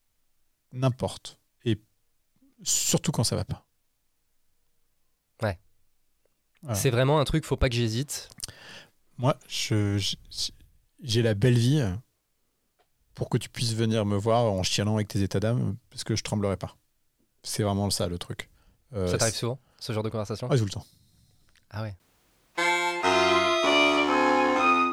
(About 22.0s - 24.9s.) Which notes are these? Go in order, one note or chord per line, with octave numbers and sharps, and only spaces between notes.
F3 A5
F#2 F4 E5 D#6
D2 D5
C4 A4 G#5
F2 D#6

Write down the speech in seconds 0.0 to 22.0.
N'importe. Et surtout quand ça va pas. Ouais. Voilà. C'est vraiment un truc, faut pas que j'hésite. Moi, je- je- j'ai la belle vie pour que tu puisses venir me voir en chialant avec tes états d'âme, parce que je tremblerai pas. C'est vraiment ça le truc. Euh, Ça t'arrive souvent, ce genre de conversation? Ah, tout le temps. Ah ouais.